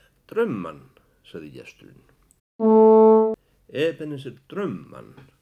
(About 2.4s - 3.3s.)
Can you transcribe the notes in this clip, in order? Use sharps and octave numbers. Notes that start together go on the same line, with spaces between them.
A3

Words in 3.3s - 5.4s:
Ebenis er drömmann,